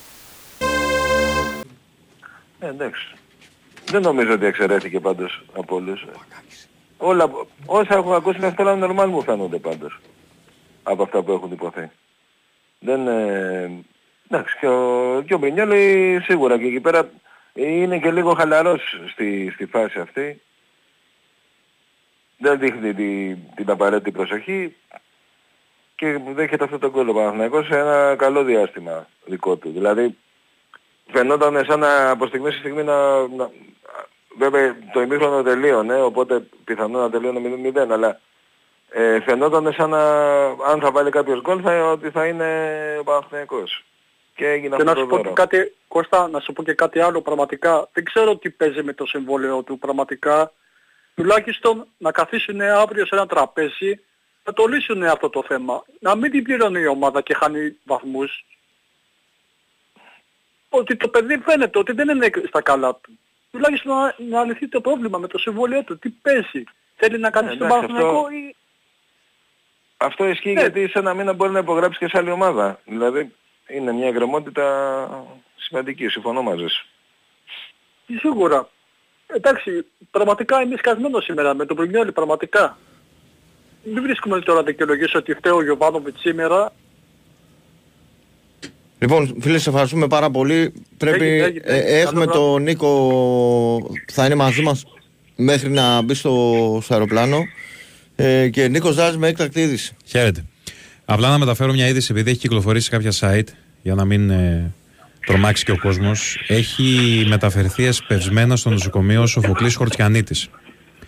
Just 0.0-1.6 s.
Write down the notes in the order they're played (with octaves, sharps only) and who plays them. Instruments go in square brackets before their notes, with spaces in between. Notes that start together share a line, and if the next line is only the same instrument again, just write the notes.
[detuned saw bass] D2 [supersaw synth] C5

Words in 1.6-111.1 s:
Ε, εντάξει. Δεν νομίζω ότι εξαιρέθηκε πάντως από όλους. Όλα, όσα έχω ακούσει μέχρι τώρα νορμάλ μου φαίνονται πάντως. Από αυτά που έχουν υποθεί. Δεν, ε, εντάξει, και ο, και ο Μπρινιόλη σίγουρα και εκεί πέρα είναι και λίγο χαλαρός στη, στη φάση αυτή. Δεν δείχνει την, την απαραίτητη προσοχή και δέχεται αυτό το κόλλο Παναθηναϊκός σε ένα καλό διάστημα δικό του. Δηλαδή φαινόταν σαν να από στιγμή σε στιγμή να, να βέβαια το ημίχρονο τελείωνε, οπότε πιθανόν να τελείωνε 0-0, αλλά ε, φαινόταν σαν να αν θα βάλει κάποιος γκολ θα, ότι θα είναι ο Παναθηναϊκός. Και έγινε Και αυτό να το σου πω και δώρο. κάτι, Κώστα, να σου πω και κάτι άλλο πραγματικά. Δεν ξέρω τι παίζει με το συμβόλαιο του πραγματικά. Τουλάχιστον να καθίσουν αύριο σε ένα τραπέζι να το λύσουν αυτό το θέμα. Να μην την πληρώνει η ομάδα και χάνει βαθμούς. Ότι το παιδί φαίνεται ότι δεν είναι στα καλά του. Τουλάχιστον να, να λυθεί το πρόβλημα με το συμβόλαιο του. Τι παίζει. Θέλει να κάνει Ε, στον εντάξει, Παναθηναϊκό αυτό- ή... Αυτό ισχύει Ναι. γιατί σε ένα μήνα μπορεί να υπογράψει και σε άλλη ομάδα. Δηλαδή είναι μια γκρεμότητα σημαντική, συμφωνώ μαζί σου. Σίγουρα. Εντάξει, πραγματικά είμαι σκασμένος σήμερα με τον Πρινιόλη, πραγματικά. Δεν βρίσκουμε τώρα δικαιολογίες ότι φταίει ο Γιωβάνοβιτς σήμερα. Λοιπόν, φίλε, σε ευχαριστούμε πάρα πολύ. Πρέπει, Έγινε, έγινε, ε, έγινε. έχουμε Καλό τον Νίκο, θα είναι μαζί μας μέχρι να μπει στο, στο αεροπλάνο. Ε, και Νίκος Ζάζ με έκτακτη είδηση. Χαίρετε. Απλά να μεταφέρω μια είδηση επειδή έχει κυκλοφορήσει σε κάποια site για να μην ε, τρομάξει και ο κόσμος. Έχει μεταφερθεί εσπευσμένα στο νοσοκομείο ο Σοφοκλής Χορτιανίτης.